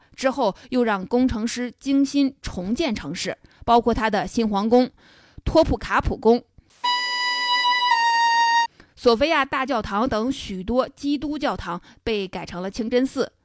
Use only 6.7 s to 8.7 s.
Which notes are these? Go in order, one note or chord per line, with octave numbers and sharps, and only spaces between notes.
B5
A#5